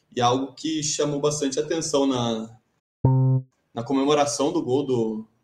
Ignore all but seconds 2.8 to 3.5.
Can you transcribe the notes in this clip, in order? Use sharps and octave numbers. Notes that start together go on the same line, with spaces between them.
C3